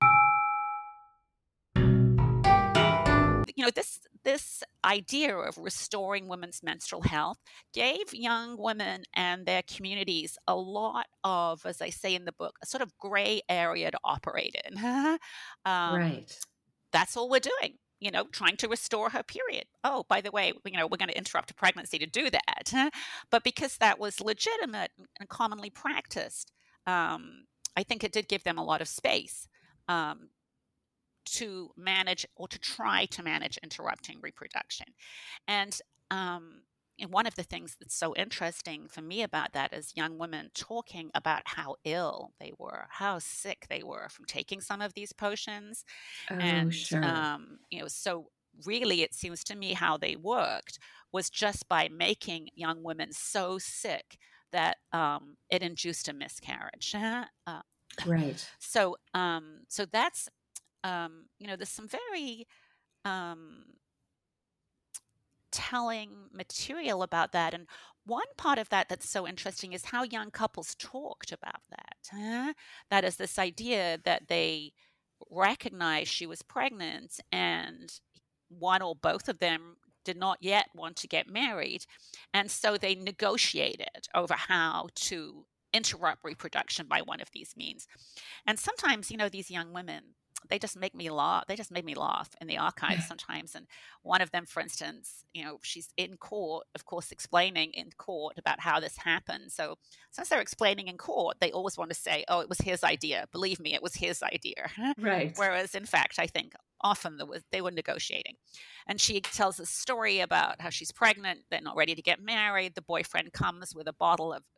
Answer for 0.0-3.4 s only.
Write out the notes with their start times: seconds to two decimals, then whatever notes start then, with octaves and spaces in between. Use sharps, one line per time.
0.01 G#5 E6 D7
1.76 C2 B2 C4
2.17 G#1
2.44 C#2 G2 A#2 G4
2.75 E3 A#4 B4
3.06 G#1 D4